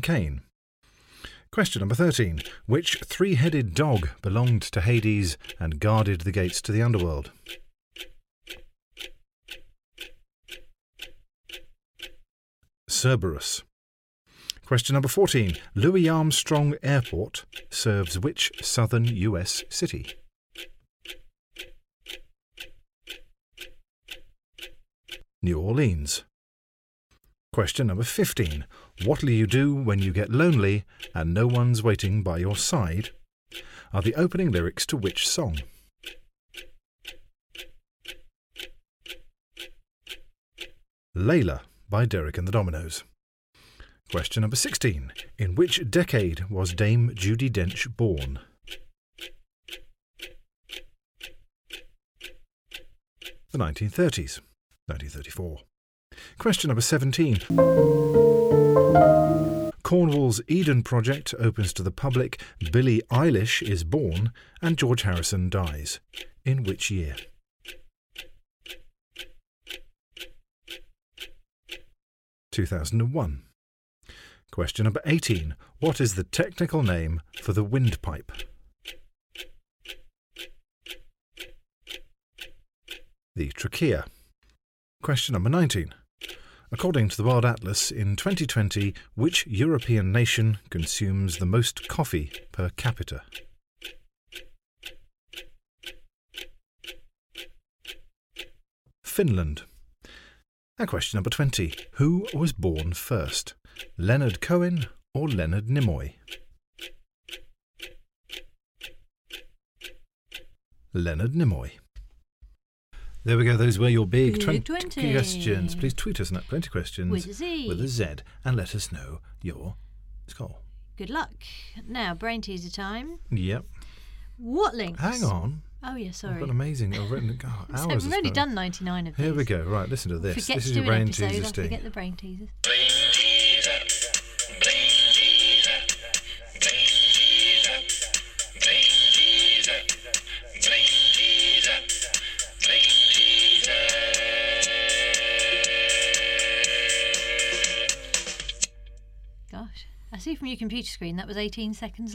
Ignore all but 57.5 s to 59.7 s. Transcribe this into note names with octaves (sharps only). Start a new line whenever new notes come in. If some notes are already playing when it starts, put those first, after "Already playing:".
Already playing: A1
C5
D3 A#4
A3 A#4
D3 A4
C5
D#2
F5
D#5
A2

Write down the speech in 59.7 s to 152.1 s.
Cornwall's Eden Project opens to the public. Billie Eilish is born and George Harrison dies. In which year? Two thousand and one. Question number 18. What is the technical name for the windpipe? The trachea. Question number 19. According to the World Atlas, in 2020, which European nation consumes the most coffee per capita? Finland. And question number 20. Who was born first? Leonard Cohen or Leonard Nimoy? Leonard Nimoy. There we go. Those were your big, Big 20 20. questions. Please tweet us at 20 questions With a Z. with a Z and let us know your score. Good luck. Now, brain teaser time. Yep. What links? Hang on. Oh, yeah, I've sorry. got amazing. I've written oh, hours. so we've already done 99 of these. Here we go. Right, listen to this. Forget this is your brain episode, teaser sting. forget the brain teasers. I see from your computer screen that was 18 seconds